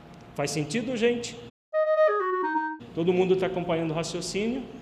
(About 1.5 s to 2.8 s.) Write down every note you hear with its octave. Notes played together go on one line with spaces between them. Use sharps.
D#5
D#5
D#5
G#4
F#4
F#4
D#4
D#4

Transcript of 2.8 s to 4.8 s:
Todo mundo está acompanhando o raciocínio?